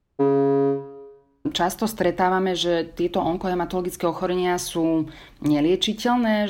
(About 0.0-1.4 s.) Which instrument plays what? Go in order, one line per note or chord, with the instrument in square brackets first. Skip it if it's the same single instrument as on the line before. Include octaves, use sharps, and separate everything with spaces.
[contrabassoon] C#3